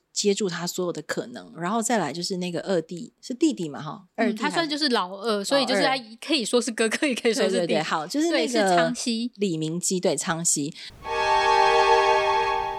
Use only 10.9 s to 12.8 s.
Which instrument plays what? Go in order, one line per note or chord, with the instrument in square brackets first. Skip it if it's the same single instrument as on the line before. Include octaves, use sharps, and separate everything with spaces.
[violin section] G4 A#4 D#5 G#5 A5 C#6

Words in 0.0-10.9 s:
接住他所有的可能，然后再来就是那个二弟是弟弟嘛哈，二弟、嗯、他算就是老二，所以就是他可以说是哥哥，也可以说是弟弟。对对对，好，就是那个苍溪李明基对苍熙，